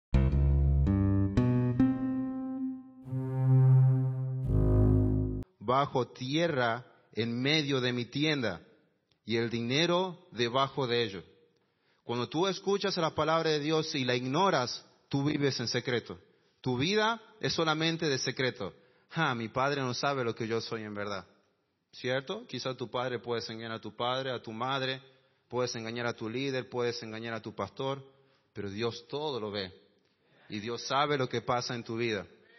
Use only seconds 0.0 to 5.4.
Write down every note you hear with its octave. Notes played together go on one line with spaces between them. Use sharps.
C2
C#2
G2
B2
C4
C3
G#1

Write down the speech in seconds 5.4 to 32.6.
bajo tierra en medio de mi tienda y el dinero debajo de ello. Cuando tú escuchas la palabra de Dios y la ignoras, tú vives en secreto. Tu vida es solamente de secreto. Ah, mi padre no sabe lo que yo soy en verdad. ¿Cierto? Quizá tu padre puedes engañar a tu padre, a tu madre, puedes engañar a tu líder, puedes engañar a tu pastor, pero Dios todo lo ve. Y Dios sabe lo que pasa en tu vida.